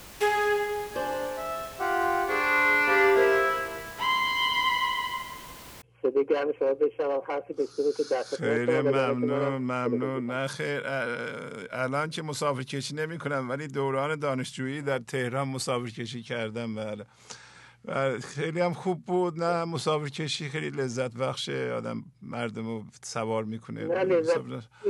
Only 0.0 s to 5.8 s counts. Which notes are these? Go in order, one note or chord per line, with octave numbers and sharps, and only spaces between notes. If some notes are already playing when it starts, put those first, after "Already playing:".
G#4
D4 G#4 C5 D5
E5
F4 G4 F#5
D4 G#4 C5 C6 C#6
G4 C5 F5 A5 B5
E4 F4 A#4 C5 E5
B5 C6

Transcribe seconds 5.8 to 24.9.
صدای گرم شما بشنوم حرفی داشته که دست خیلی ممنون ممنون. نه خیر الان که مسافر کشی نمی کنم ولی دوران دانشجویی در تهران مسافر کشی کردم بله. خیلی هم خوب بود. نه مسافر کشی خیلی لذت بخشه آدم مردم رو سوار می‌کنه. نه لذت